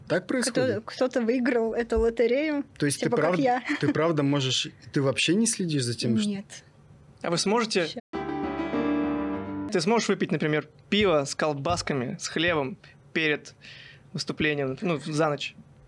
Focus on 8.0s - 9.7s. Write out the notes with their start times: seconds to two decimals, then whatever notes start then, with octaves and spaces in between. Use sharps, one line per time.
8.13 D2 E4 G4
8.28 D3 E4 G4
8.43 D2 C#4 E4
8.58 G3 C#4 E4
8.73 D2 A#3 D4
8.88 D3
9.03 D2
9.18 G3
9.33 G2
9.47 D3